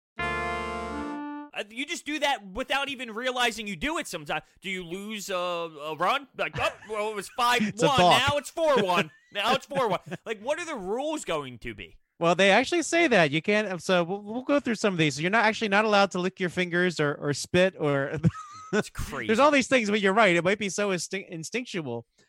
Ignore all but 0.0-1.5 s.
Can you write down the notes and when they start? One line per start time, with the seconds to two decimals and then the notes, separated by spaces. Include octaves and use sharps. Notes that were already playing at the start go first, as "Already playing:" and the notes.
0.19 D2 F3 A3 A#3 F4
0.91 D4